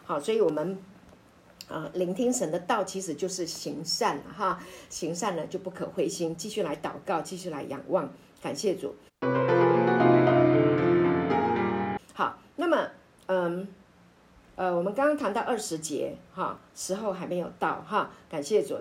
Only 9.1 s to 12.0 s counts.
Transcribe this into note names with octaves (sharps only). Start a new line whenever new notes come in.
C3 B4 C#5
A#4 C5
F3 A4 B4
G#4 A#4
A#3
F#4 G#4
C3 D#4 F4
E4
F#2 D#4 F4
D3
F3
F#2
A#2 G#4 A#4
G3